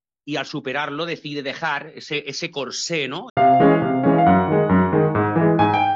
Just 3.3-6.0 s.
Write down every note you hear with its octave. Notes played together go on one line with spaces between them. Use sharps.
C3 F5
E3 G#3 C#4
C3
E3 G#3 C#4
F5
F#2 F#5
D#3 G#3
F#2
D#3 G#3
G#2
E3
G#3
G#2 G#5
G5